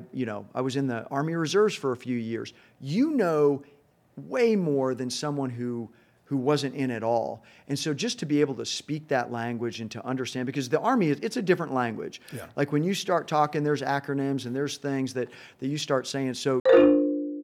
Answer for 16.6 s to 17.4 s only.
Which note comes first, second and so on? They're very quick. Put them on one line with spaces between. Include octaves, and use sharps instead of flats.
C5 A#4 F4 D4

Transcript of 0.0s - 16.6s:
you know, I was in the Army Reserves for a few years. You know, way more than someone who who wasn't in at all. And so just to be able to speak that language and to understand, because the Army, is- it's a different language. Yeah. Like when you start talking, there's acronyms and there's things that that you start saying. So